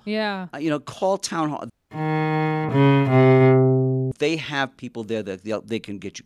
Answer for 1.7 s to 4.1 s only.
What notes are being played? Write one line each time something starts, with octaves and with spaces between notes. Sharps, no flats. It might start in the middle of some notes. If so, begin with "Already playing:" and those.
D#3
C#3
C3